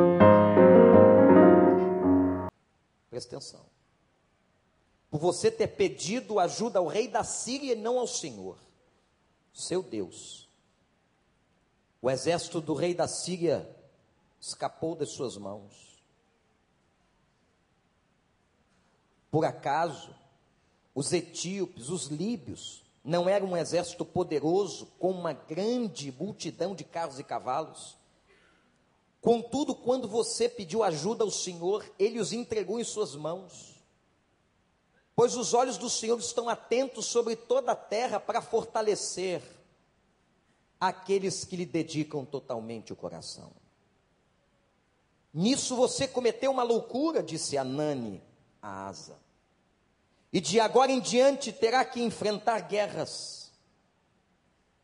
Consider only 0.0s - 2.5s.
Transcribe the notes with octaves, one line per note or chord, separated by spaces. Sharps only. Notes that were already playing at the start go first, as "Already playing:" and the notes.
Already playing: F3
G#2 C5
F#3 C4
A#3
G#2 C4
C#4
F#3
D#4
F4
F#3
F#2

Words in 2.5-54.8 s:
Presta atenção. Por você ter pedido ajuda ao rei da Síria e não ao Senhor, seu Deus. O exército do rei da Síria escapou das suas mãos. Por acaso, os etíopes, os líbios, não era um exército poderoso, com uma grande multidão de carros e cavalos. Contudo, quando você pediu ajuda ao Senhor, ele os entregou em suas mãos. Pois os olhos do Senhor estão atentos sobre toda a terra para fortalecer aqueles que lhe dedicam totalmente o coração. Nisso você cometeu uma loucura, disse Anani a Asa e de agora em diante terá que enfrentar guerras.